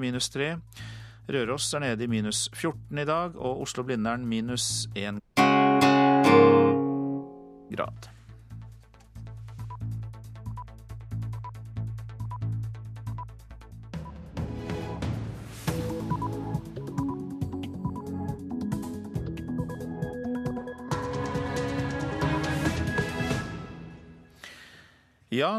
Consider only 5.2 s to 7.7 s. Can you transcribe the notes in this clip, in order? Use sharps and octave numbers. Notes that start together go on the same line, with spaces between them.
C#3 G#3 C#4 F#4
C#3 G#3 C#4 F#4
G#2 F3 A#3 F4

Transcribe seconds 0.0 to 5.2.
minus tre. Røros er nede i minus 14 i dag, og Oslo-Blindern minus én